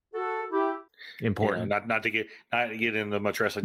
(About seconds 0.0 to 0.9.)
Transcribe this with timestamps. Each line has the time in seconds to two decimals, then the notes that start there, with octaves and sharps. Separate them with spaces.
0.14 F#4 A4
0.51 E4 G4